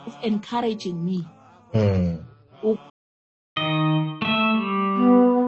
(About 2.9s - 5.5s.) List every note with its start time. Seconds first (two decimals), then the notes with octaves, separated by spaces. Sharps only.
3.57 D#3 D#5
4.22 A3 E5
4.54 G3
4.96 B3